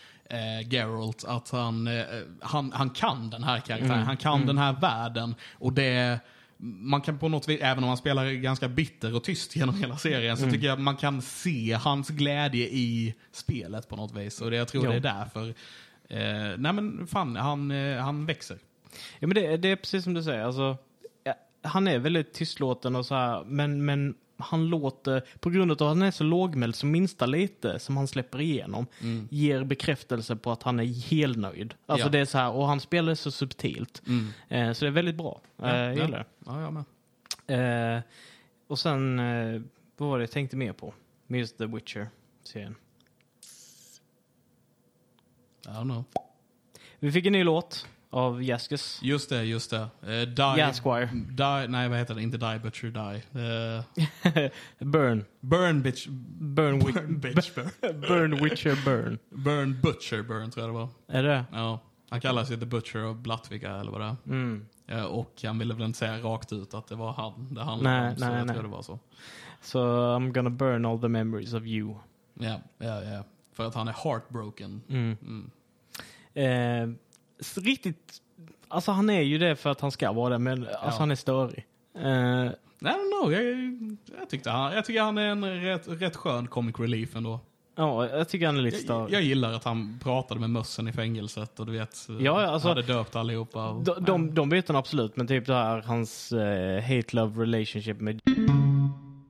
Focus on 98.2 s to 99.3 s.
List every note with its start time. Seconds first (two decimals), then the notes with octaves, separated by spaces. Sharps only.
98.27 C4
98.37 A3
98.47 C#3